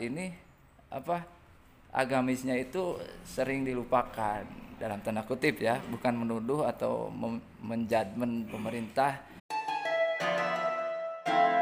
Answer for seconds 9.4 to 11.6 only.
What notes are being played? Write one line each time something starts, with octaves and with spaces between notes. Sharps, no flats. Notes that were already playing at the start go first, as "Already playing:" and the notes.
A5
G#5
E5
F3 B3 F4 D5
E5
E5
F3 A3 C4 E4 F5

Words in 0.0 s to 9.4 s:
ini apa agamisnya itu sering dilupakan dalam tanda kutip ya bukan menuduh atau menjudgment pemerintah